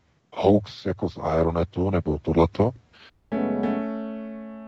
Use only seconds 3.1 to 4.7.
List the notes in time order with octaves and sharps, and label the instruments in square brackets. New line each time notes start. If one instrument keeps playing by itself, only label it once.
[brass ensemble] F#2 C#3 G#3 B3 [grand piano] A3 C#4
[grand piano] A3 C#4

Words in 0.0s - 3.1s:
Hoax jako z Aeronetu nebo tohleto.